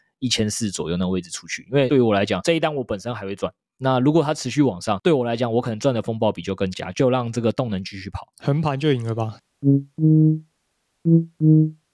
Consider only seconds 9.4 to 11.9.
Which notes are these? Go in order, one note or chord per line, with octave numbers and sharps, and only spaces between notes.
C#3
D#3
E3
D#3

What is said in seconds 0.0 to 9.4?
一千四左右那个位置出去，因为对于我来讲，这一单我本身还会赚。那如果它持续往上，对我来讲，我可能赚的风暴比就更加，就让这个动能继续跑，横盘就赢了吧。